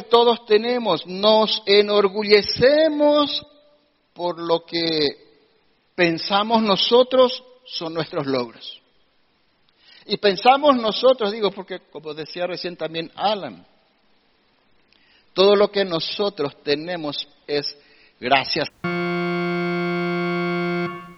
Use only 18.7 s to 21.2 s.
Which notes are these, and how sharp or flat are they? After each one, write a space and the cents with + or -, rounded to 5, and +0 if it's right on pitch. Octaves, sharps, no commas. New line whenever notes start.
F3 +0 C#6 +0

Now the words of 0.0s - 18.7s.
todos tenemos. Nos enorgullecemos por lo que pensamos nosotros son nuestros logros. Y pensamos nosotros, digo, porque como decía recién también Alan, todo lo que nosotros tenemos es gracias